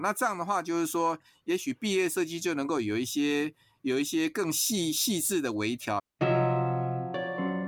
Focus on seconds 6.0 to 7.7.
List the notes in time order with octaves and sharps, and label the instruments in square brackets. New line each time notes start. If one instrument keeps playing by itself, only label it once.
[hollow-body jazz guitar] C3 D#5 [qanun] F3 F#3 E5
[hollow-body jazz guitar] C#5 [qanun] D5
[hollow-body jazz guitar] F#3 C#4 C5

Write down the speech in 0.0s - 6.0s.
那这样的话，就是说，也许毕业设计就能够有一些有一些更细细致的微调。